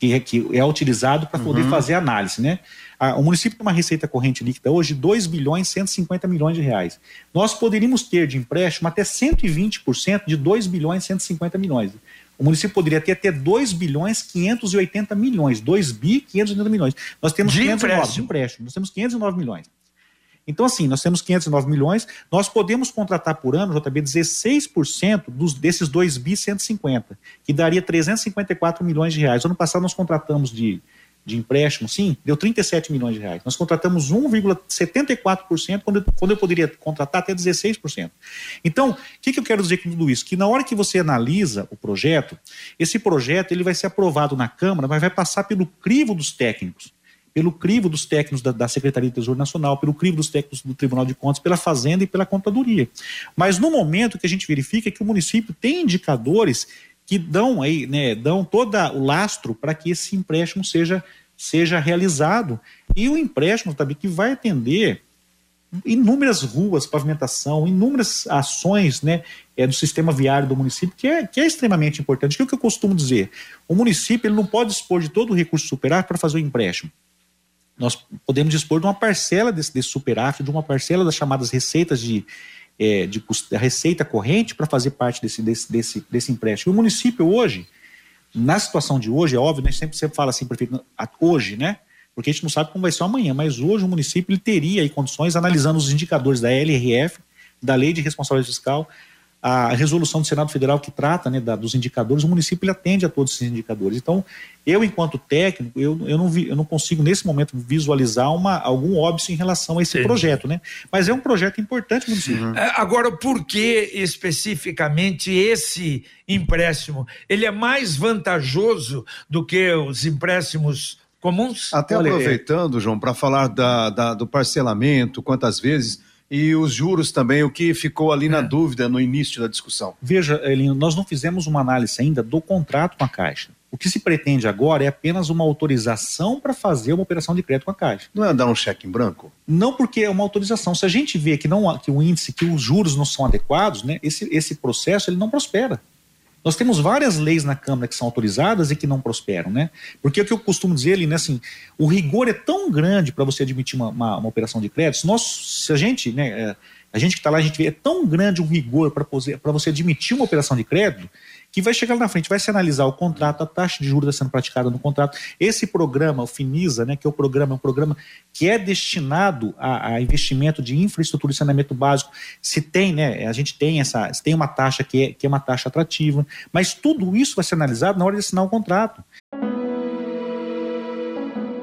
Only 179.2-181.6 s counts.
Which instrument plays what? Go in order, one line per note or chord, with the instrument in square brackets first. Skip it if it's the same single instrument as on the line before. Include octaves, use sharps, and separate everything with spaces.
[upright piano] C#4
[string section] F#3 A#3 E4 B4 [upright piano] B3
[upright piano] C#4
B3